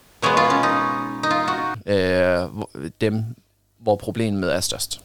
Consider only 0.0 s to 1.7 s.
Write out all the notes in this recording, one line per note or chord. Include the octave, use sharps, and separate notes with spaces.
B2 G#3 B3 C#5
F4
C#4
D#4
D#4
F4
F#4